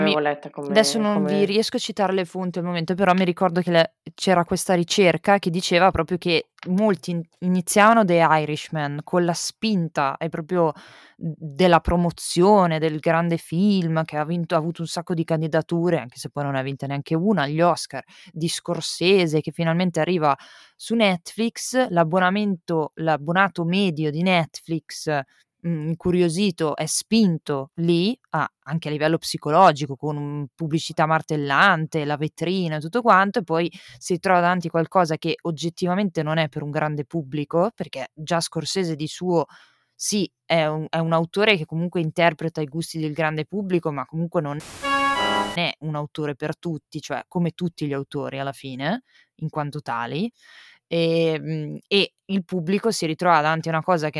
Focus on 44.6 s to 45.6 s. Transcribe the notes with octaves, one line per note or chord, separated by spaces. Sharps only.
C#4 C#5
G#2 G3 C#4 E4 B5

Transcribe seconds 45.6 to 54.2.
è un autore per tutti, cioè come tutti gli autori alla fine, in quanto tali. E, mh, e il pubblico si ritrova davanti a una cosa che